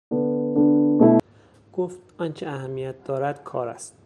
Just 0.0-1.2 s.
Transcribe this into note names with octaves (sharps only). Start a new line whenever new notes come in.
D3 B3 D4
D3 B3 D4
B2 A3 E4